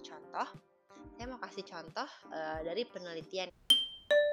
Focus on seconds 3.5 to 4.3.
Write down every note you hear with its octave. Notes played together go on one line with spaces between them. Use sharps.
G7
D5